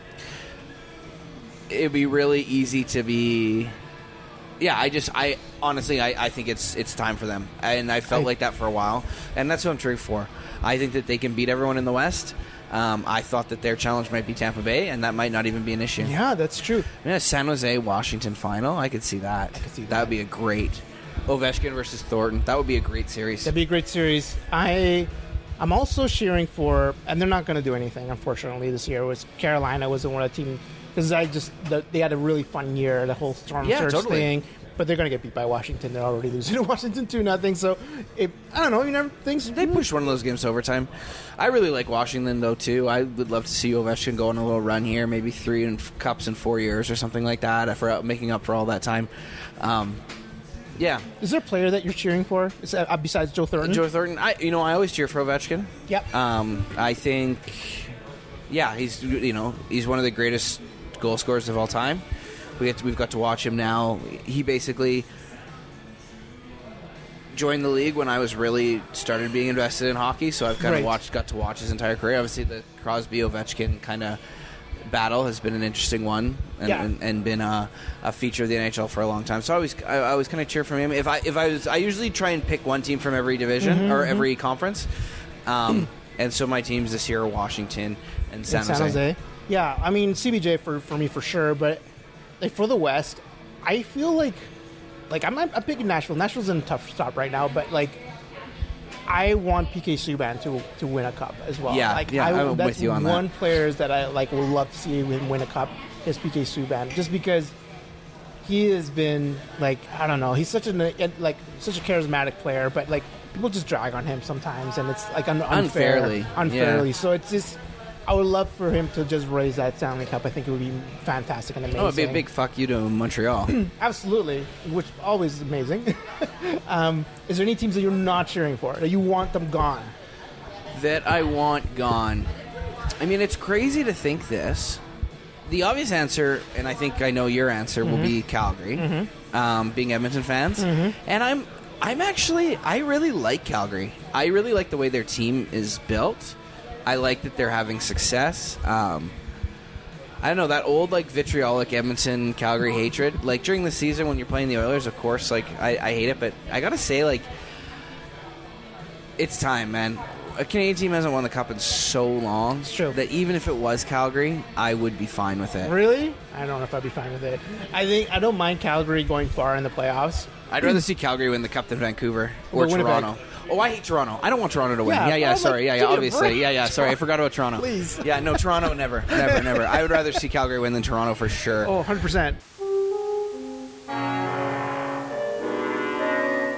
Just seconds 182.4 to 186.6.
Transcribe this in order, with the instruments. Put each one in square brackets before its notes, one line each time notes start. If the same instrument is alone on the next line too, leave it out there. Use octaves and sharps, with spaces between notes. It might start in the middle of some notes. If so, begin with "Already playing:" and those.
[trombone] G4
G#4
C4
[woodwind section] F#2 B2 [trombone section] F#3 A#3 [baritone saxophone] C#4
[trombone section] A1 D2 [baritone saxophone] C#3
[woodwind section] G#3 A#3 D5
[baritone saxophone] B2 [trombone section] D3 D4 [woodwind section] G3 G#3 D#4
[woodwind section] C#4 D#5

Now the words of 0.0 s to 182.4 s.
it'd be really easy to be. Yeah, I just, I honestly, I, I think it's it's time for them, and I felt I- like that for a while, and that's what I'm cheering for. I think that they can beat everyone in the West. Um, I thought that their challenge might be Tampa Bay, and that might not even be an issue. yeah, that's true. Yeah, San Jose Washington final. I could see that. I could see That that. would be a great Ovechkin versus Thornton. That would be a great series. That'd be a great series. I, I'm also cheering for, and they're not going to do anything, unfortunately, this year. Was Carolina was one of the team because I just the, they had a really fun year, the whole storm Yeah, surge totally. thing. But they're going to get beat by Washington. They're already losing to Washington two nothing. So, it, I don't know. You never things They pushed one of those games to overtime. I really like Washington though too. I would love to see Ovechkin go on a little run here, maybe three in cups in four years or something like that, for making up for all that time. Um, yeah, Is there a player that you're cheering for Is that- uh, besides Joe Thornton? Joe Thornton. I you know I always cheer for Ovechkin. Yep. Um, I think, yeah, he's you know he's one of the greatest goal scorers of all time. We get to, we've got to watch him now. He basically joined the league when I was really started being invested in hockey, so I've kind Right. of watched got to watch his entire career. Obviously, the Crosby Ovechkin kind of battle has been an interesting one and, Yeah. and, and been a, a feature of the NHL for a long time. So I always I, I always kind of cheer for him. If I if I was I usually try and pick one team from every division Mm-hmm, or every conference. Um, and so my teams this year are Washington and San, San Jose. Yeah, I mean CBJ for for me for sure, but like for the West, I feel like like I'm I'm picking Nashville. Nashville's in a tough spot right now, but like I want PK Subban to to win a cup as well. Yeah, like yeah, I, I'm that's with you on that. one players that I like would love to see him win a cup is PK Subban, just because he has been like I don't know. He's such a like such a charismatic player, but like people just drag on him sometimes, and it's like un- unfair, Unfairly, unfairly. yeah. So it's just I would love for him to just raise that Stanley Cup. I think it would be fantastic and amazing. Oh, it'd be a big fuck you to Montreal. absolutely, which always is amazing. um, is there any teams that you're not cheering for that you want them gone? that I want gone. I mean, it's crazy to think this. The obvious answer, and I think I know your answer, will be Calgary, um, being Edmonton fans. And I'm, I'm actually, I really like Calgary. I really like the way their team is built. I like that they're having success. Um, I don't know that old like vitriolic Edmonton Calgary hatred. Like during the season when you're playing the Oilers, of course, like I, I hate it, but I gotta say, like it's time, man. A Canadian team hasn't won the cup in so long It's true. that even if it was Calgary, I would be fine with it. Really? I don't know if I'd be fine with it. I think I don't mind Calgary going far in the playoffs. I'd rather see Calgary win the cup than Vancouver or Or Winnipeg. Toronto. Oh, I hate Toronto. I don't want Toronto to win. Yeah, Yeah, yeah, sorry. like, yeah, yeah, give me a obviously. Yeah, yeah, sorry. I forgot about Toronto. Please. Yeah, no, Toronto, never. Never, never. I would rather see Calgary win than Toronto for sure. Oh, 100%.